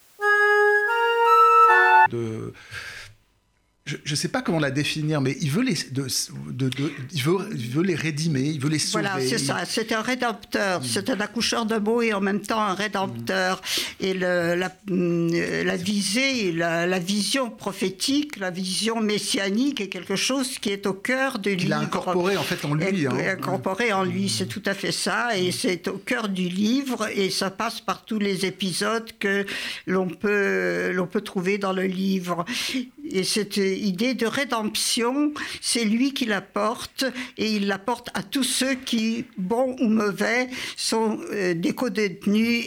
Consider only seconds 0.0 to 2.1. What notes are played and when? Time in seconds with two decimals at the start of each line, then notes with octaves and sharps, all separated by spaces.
0.22 G#4 G#6
0.88 A#4 A#5
1.25 E6
1.69 F#4 A5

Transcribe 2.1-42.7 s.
de je ne sais pas comment la définir, mais il veut les, de, de, il veut, il veut les rédimer, il veut les sauver. Voilà, c'est ça. C'est un rédempteur. Mm. C'est un accoucheur de mots et en même temps un rédempteur. Mm. Et le, la, mm, la, visée, la, la, vision prophétique, la vision messianique est quelque chose qui est au cœur du livre. Il a incorporé en fait en lui. Hein. Incorporé en lui, c'est tout à fait ça. Et c'est au cœur du livre et ça passe par tous les épisodes que l'on peut, l'on peut trouver dans le livre. Et cette idée de rédemption, c'est lui qui la porte et il la porte à tous ceux qui, bons ou mauvais, sont euh, des co-détenus